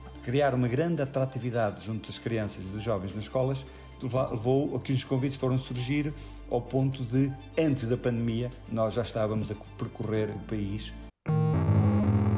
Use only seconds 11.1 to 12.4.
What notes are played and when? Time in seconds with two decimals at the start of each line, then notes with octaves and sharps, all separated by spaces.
11.28 A2 D#3
11.53 F#2
11.65 G#2
11.79 G#3
12.03 F#2 A2